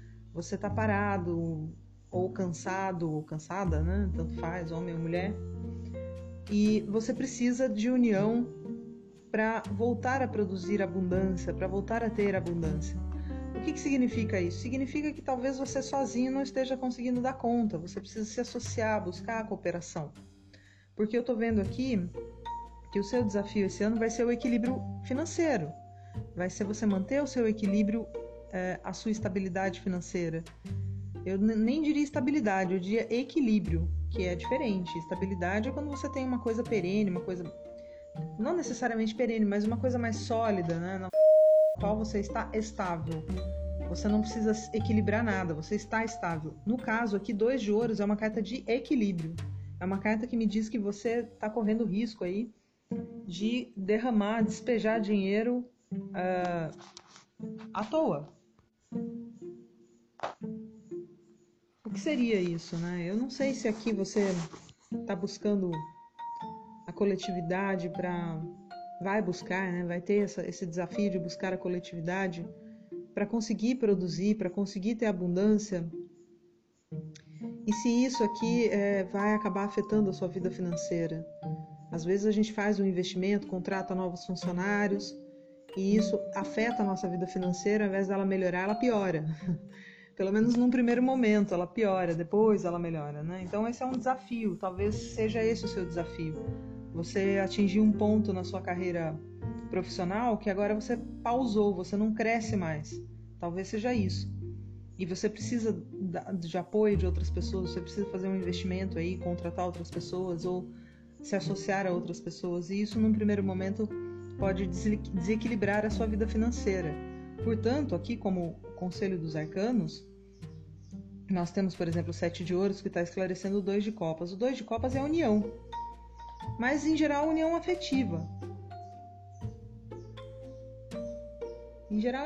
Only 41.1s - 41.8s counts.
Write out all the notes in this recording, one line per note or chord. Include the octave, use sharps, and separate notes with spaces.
D#5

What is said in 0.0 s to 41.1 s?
Você está parado ou cansado ou cansada, né? Tanto faz, homem ou mulher. E você precisa de união para voltar a produzir abundância, para voltar a ter abundância. O que, que significa isso? Significa que talvez você sozinho não esteja conseguindo dar conta, você precisa se associar, buscar a cooperação. Porque eu estou vendo aqui que o seu desafio esse ano vai ser o equilíbrio financeiro, vai ser você manter o seu equilíbrio, é, a sua estabilidade financeira. Eu nem diria estabilidade, eu diria equilíbrio, que é diferente. Estabilidade é quando você tem uma coisa perene, uma coisa não necessariamente perene, mas uma coisa mais sólida, né, na